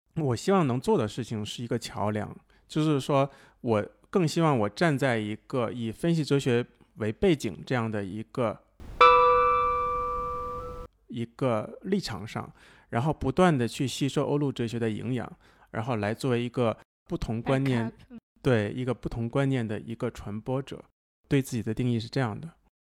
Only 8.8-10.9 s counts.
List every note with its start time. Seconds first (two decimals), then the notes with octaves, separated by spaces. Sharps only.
9.01 B4 D6 E6